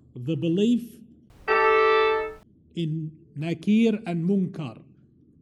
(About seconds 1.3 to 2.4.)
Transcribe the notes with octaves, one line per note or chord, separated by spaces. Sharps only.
D#4 G4 A4